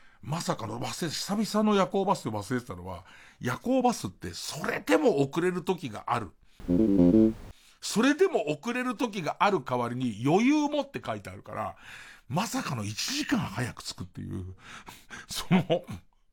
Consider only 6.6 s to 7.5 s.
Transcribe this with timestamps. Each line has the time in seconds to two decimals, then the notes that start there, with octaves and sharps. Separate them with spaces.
6.68 F2
6.78 A2
6.87 G2
6.98 F2
7.13 A2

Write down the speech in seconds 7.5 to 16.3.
それでも遅れる時がある代わりに余裕持って書いてあるから、まさかの1時間早く着くっていう、その、